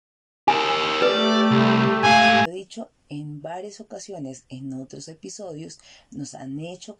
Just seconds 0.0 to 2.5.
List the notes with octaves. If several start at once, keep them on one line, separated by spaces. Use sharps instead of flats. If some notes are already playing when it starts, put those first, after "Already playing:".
G4 A#4 G#5
A3 G4 B4 D5
C2
G#2 F5 G#5